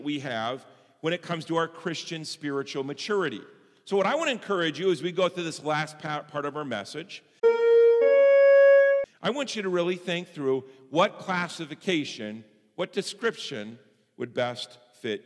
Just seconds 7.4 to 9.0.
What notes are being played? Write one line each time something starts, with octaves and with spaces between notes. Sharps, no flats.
A#4
C#5